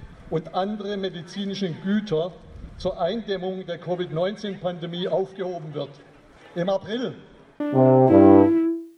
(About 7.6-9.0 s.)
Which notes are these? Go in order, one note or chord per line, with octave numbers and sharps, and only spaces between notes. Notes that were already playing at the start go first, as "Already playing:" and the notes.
Already playing: D4
C3
G2 E4